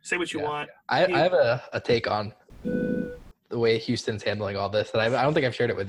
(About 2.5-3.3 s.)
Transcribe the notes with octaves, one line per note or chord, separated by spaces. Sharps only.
G#1 F#3 A3 B3 B4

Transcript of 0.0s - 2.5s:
Say what you Yeah. want. I, I have a, a take on